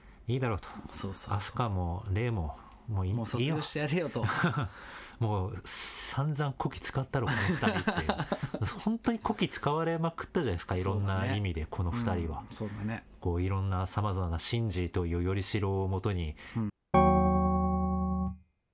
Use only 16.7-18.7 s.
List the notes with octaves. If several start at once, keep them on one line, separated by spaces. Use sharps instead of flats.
D#2 F#3 G5 C#6